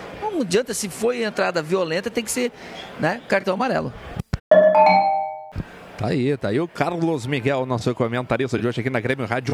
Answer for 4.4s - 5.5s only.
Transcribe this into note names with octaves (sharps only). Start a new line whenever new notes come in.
D#5
D#5
A5
G5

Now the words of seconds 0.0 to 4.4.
Não adianta, se foi entrada violenta, tem que ser né? cartão amarelo.